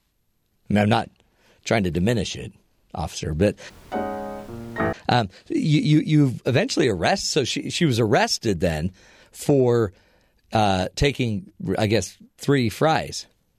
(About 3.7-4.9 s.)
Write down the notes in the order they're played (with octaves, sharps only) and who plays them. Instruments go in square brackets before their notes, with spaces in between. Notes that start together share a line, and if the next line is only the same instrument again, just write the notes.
[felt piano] G#3 C#4 D#4 F#5
A#2
A1 A3 A#6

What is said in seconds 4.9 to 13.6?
um, you, you you eventually arrest. So she she was arrested then for uh, taking, I guess, three fries.